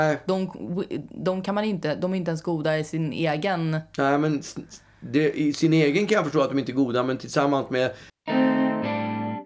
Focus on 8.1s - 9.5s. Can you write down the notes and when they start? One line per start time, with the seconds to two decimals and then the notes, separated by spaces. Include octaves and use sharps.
8.28 D#3 A3 C4 D#4
8.82 A2 G3 D4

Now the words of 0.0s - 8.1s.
de, de kan man inte, de är inte ens goda i sin egen... Nej, men det, I sin egen kan jag förstå att de inte är goda, men tillsammans med